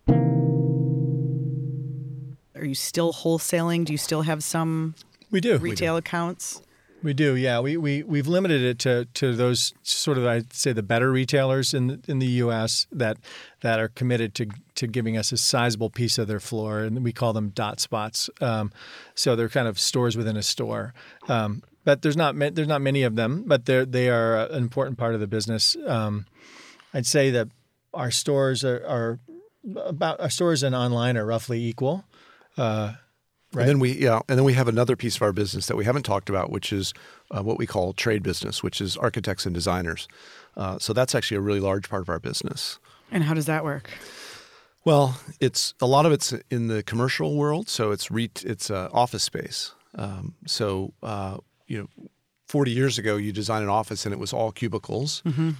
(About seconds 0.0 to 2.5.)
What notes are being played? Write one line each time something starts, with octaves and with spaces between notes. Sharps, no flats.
C3 D#3 E3 A#3